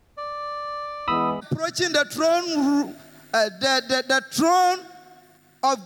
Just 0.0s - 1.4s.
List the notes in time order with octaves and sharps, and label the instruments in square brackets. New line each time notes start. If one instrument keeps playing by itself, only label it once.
[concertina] D5
[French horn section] E3 G#3 B3 [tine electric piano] B5 D#6 E6